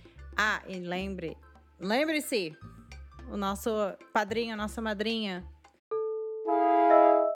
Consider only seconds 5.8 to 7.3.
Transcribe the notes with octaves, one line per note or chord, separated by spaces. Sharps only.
A4
E4 G#4 F5
D#5 E5 E6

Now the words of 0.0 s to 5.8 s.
Ah, e lembre, lembre-se, o nosso padrinho, a nossa madrinha,